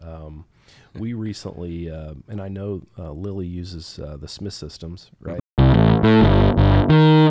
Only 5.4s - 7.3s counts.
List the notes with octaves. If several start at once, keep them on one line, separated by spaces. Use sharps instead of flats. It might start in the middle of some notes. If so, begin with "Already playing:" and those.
C2
A1
A2
G1
G1
D#3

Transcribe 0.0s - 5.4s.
Um, we recently, and I know Lilly uses the Smith systems, right?